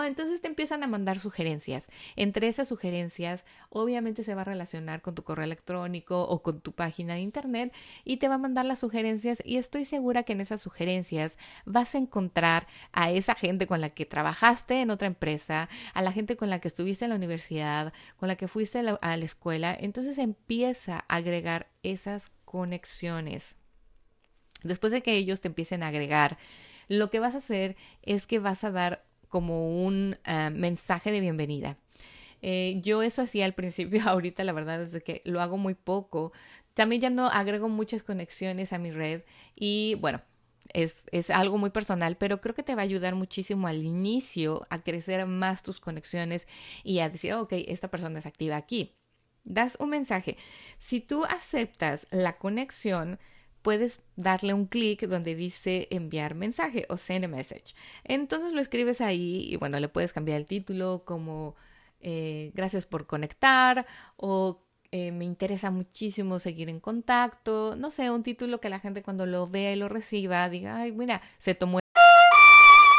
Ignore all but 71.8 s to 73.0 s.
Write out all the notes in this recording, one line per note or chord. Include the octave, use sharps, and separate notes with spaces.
F5
D6